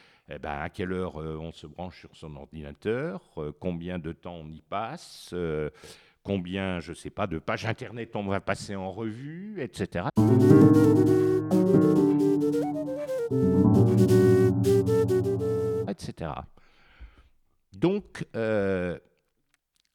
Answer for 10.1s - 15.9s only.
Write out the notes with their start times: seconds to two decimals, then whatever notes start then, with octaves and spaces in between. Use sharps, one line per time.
10.17 A2 D#4
10.28 C3 F#4
10.40 D3 F#4
10.50 D#3 G4
10.61 D#3 A4
10.74 A#4
10.84 A4
10.96 F#4
11.06 F#4
11.51 F#3 D#4
11.66 G4
11.74 D#3
11.82 A4
11.96 D3 G4
12.19 G4
12.41 A4
12.53 A#4
12.63 F#5
12.74 D#5
12.86 C5
12.97 D5
13.07 C5
13.19 A#4
13.30 C3 A4
13.42 F#2
13.53 G2
13.64 A2
13.75 A#2 G4
13.86 G2 F#4
13.98 F#2 F#4
14.08 G2 F#4
14.20 F#2
14.65 G4
14.87 A4
15.09 F#4
15.24 G4
15.40 A4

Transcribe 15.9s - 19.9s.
etc. Donc, euh,